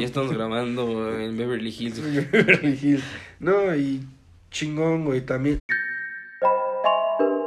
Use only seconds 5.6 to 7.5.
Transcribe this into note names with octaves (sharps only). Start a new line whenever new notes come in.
G6 A6 A#6 C#7
C5 D#5 G5 B5
D#5 E5 G#5 C6 C#6 F7
D4 G4 A#4 B4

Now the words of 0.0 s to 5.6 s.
Ya estamos grabando en Beverly Hills. Beverly Hills. No, y chingón, güey, también.